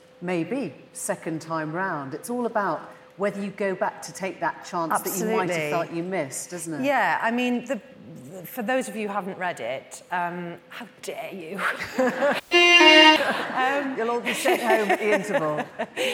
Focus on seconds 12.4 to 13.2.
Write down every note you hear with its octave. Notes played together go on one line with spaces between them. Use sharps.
F4
D#4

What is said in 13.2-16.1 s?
You'll all be sent home at the interval.